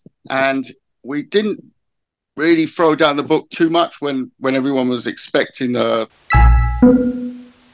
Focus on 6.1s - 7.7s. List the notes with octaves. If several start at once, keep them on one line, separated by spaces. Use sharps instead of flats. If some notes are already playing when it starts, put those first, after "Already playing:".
A#1 G#5 E6 B6
B3